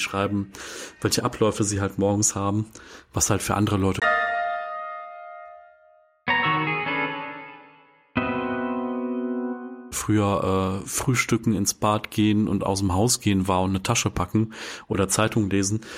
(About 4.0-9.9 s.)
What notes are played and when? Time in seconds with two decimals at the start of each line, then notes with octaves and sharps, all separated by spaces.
4.02 D#5 F5 D#6 F6 A6 A#6
6.28 B3 C#5 A#5
6.43 D#3 F#4 C#6 E6
6.67 G#4
6.86 C#4 D4 A4 B4
8.17 B3 C4 F#4 D#5 E5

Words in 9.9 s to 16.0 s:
früher äh, frühstücken, ins Bad gehen und aus dem Haus gehen war und eine Tasche packen oder Zeitung lesen.